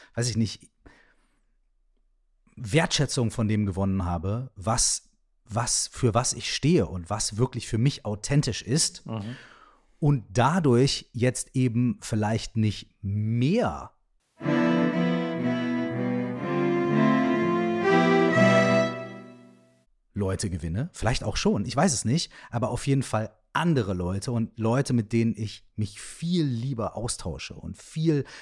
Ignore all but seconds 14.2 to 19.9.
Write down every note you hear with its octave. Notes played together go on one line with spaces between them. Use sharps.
D3 F3 B3 D4 E4
F3 B3 E4
B2 B3 E4
B2 G3 B3
D3 G3 C4 F4
D3 A3 C4 E4
A2 F3 A3
F3 B3 E4 G4
B2 G3 B3 E4 E5